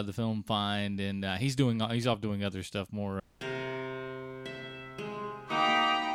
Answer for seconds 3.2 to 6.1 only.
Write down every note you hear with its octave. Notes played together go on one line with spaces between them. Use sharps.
C3 A#4
E5
G#3
A#3 D#4 F#4 G5 A#5 B5 D6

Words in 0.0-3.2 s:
the Film Find, and uh, he's doing he's off doing other stuff more.